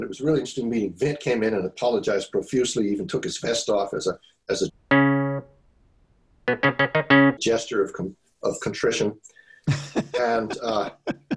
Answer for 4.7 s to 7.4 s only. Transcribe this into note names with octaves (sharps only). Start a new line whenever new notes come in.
C#3 C#4
B2 B3
C#3 C#4
C#3 C#4
D#3 D#4
C#3 C#4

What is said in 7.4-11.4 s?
gesture of, com- of contrition. and, uh,